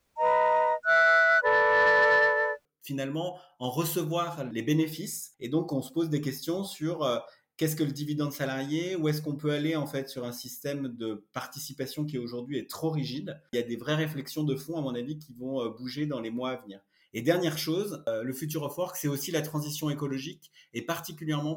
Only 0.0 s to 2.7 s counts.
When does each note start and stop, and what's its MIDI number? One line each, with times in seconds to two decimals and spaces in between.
0.17 0.73 71
0.17 0.73 75
0.17 0.73 82
0.85 1.39 76
0.85 1.39 88
0.85 1.39 90
1.42 2.51 69
1.42 2.51 71
1.42 2.51 74